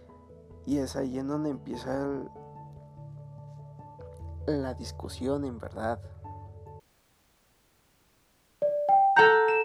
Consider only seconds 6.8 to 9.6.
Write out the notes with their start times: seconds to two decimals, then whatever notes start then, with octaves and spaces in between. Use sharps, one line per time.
8.62 D5
8.89 G5
9.16 A4 F#5 A#5 G6
9.48 E7